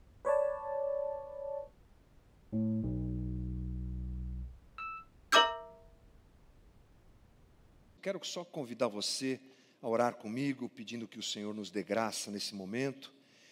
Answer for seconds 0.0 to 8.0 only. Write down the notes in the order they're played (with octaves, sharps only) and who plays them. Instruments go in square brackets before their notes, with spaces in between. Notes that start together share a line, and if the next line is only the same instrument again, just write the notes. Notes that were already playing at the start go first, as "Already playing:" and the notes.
[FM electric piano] B4 C#5 D5 A5
[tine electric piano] A2
B1
E6
[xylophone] A#4 E5 A#5 D6 E6 G6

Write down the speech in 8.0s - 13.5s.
Quero só convidar você a orar comigo, pedindo que o Senhor nos dê graça nesse momento.